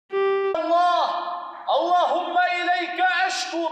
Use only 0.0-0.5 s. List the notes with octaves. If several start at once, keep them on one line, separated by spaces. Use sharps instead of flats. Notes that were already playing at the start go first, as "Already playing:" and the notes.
G4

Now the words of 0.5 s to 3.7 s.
الله. اللهم إليك أشكو